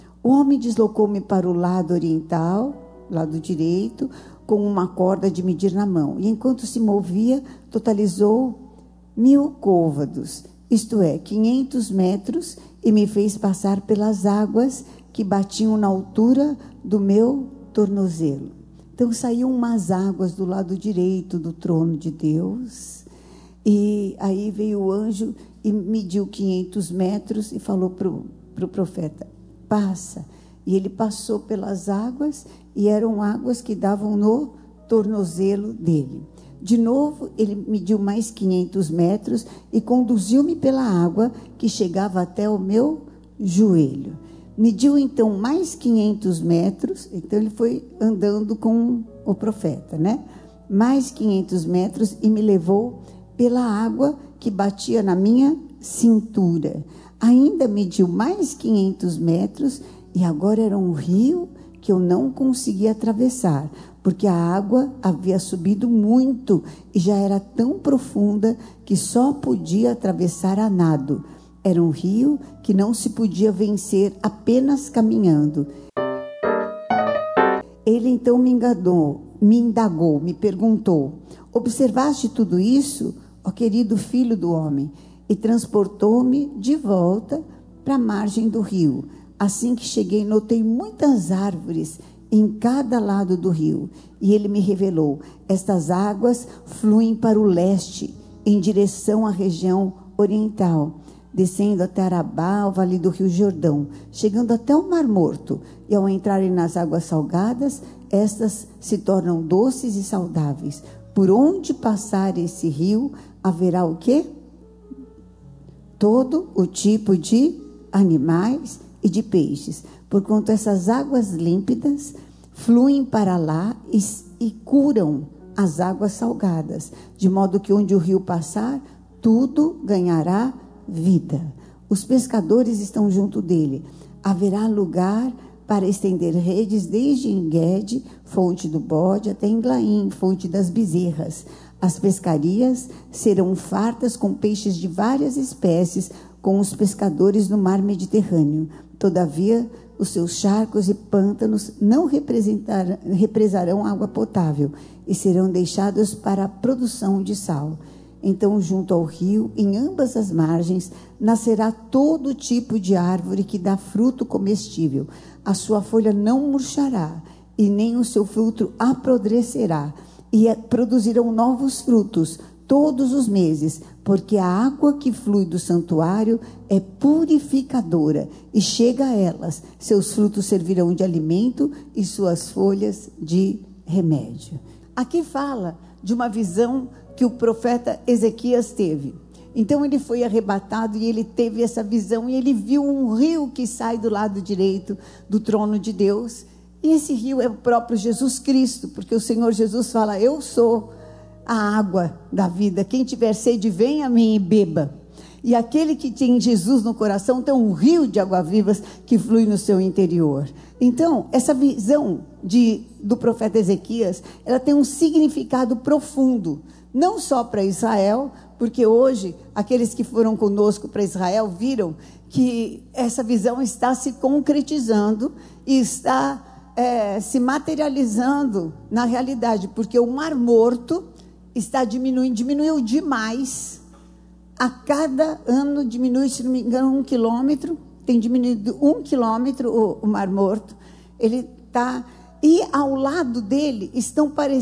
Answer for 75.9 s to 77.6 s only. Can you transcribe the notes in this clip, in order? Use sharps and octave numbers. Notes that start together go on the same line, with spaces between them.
C3 D5
G3 A#3 D4 A4 D#5
A2 F#5
D#5
D5
D#5
G3 C4 F#4 A4